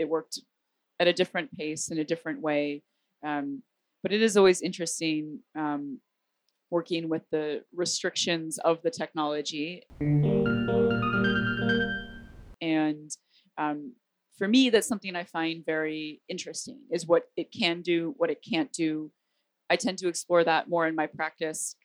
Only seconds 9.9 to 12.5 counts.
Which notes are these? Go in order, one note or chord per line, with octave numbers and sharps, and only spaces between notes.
D3
G3 A#3
A#2 F6
G3 A#3
A#2 F6
D#6
G3 A#3 F6
G6
A#2 F6
F6
G3 A#3 G6
G6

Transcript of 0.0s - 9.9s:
it worked at a different pace, in a different way. Um, but it is always interesting um, working with the restrictions of the technology.